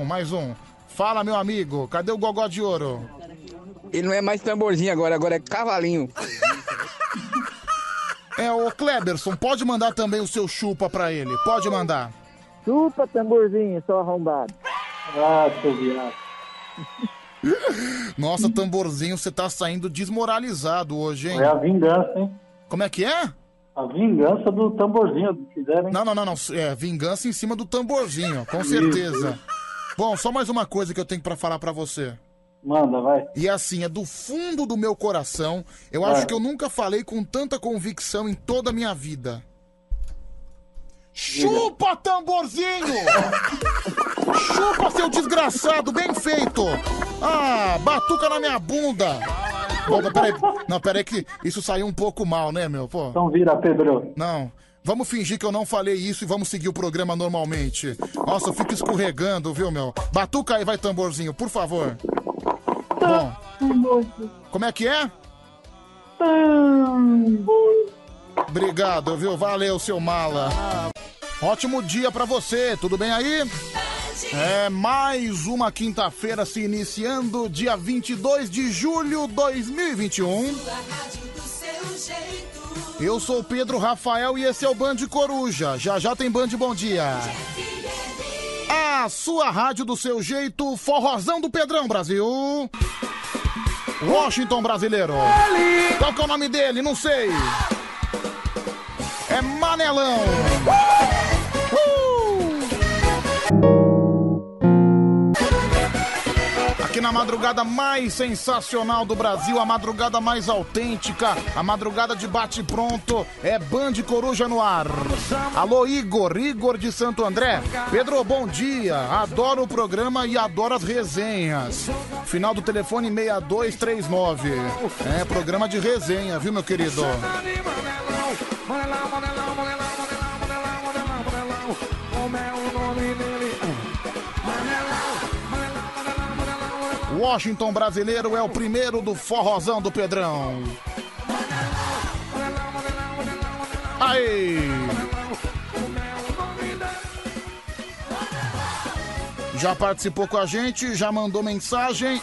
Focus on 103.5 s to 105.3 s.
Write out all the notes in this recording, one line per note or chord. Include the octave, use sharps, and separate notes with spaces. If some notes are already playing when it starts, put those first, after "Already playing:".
Already playing: G#2 E3 G3
A#4 C#5
A#2 F3 C4